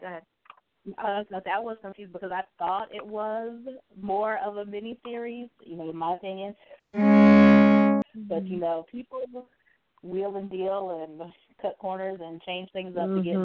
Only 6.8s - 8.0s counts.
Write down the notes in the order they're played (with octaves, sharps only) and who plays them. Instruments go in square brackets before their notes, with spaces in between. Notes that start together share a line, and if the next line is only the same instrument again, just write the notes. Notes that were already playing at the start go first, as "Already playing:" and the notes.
[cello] G#3 C#4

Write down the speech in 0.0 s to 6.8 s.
Go ahead. I was gonna I was confused because I thought it was more of a mini series, you know, in my opinion.